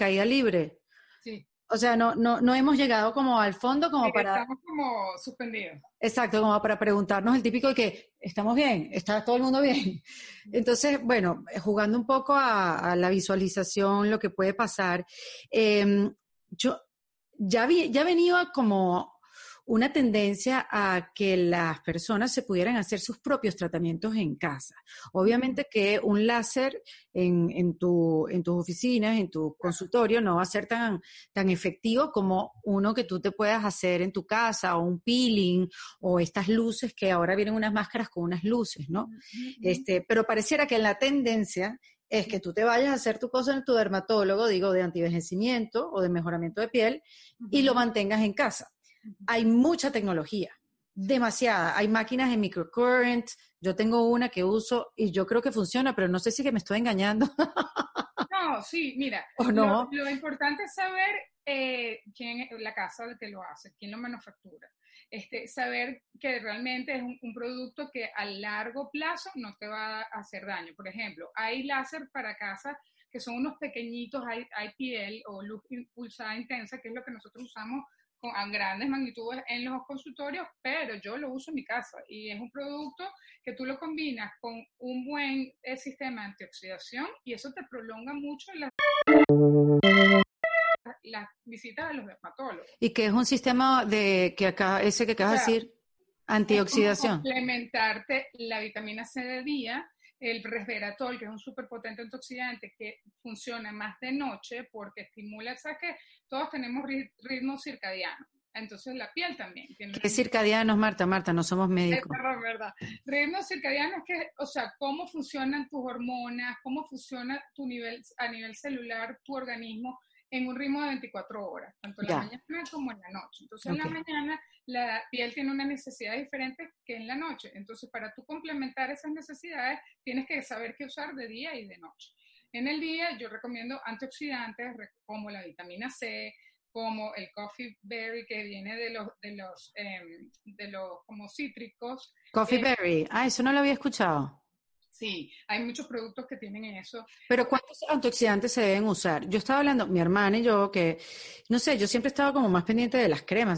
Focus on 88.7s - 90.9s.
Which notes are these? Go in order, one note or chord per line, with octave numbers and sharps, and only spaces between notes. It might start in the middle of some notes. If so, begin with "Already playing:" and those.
D5 C#6
D4 D#4 A4 E5 F5
D3
G3 E5 C6
E5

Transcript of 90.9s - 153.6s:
las visitas a los dermatólogos. ¿Y qué es un sistema de que acá, ese que acabas de decir? Antioxidación. complementarte la vitamina C de día, el resveratrol, que es un súper potente antioxidante que funciona más de noche porque estimula, ¿sabes que Todos tenemos ritmo circadiano. Entonces la piel también. Tiene ¿Qué circadianos, Marta? Marta, no somos médicos. Es verdad. Ritmos circadianos que, o sea, cómo funcionan tus hormonas, cómo funciona tu nivel, a nivel celular, tu organismo en un ritmo de 24 horas, tanto en la mañana como en la noche. Entonces en la mañana la piel tiene una necesidad diferente que en la noche. Entonces para tú complementar esas necesidades tienes que saber qué usar de día y de noche. En el día yo recomiendo antioxidantes como la vitamina C, como el coffee berry que viene de los, de los, em, de los como cítricos. Coffee eh, berry, ah, eso no lo había escuchado. Sí, hay muchos productos que tienen eso. Pero ¿cuántos antioxidantes se deben usar? Yo estaba hablando, mi hermana y yo, que, no sé, yo siempre estaba como más pendiente de las cremas,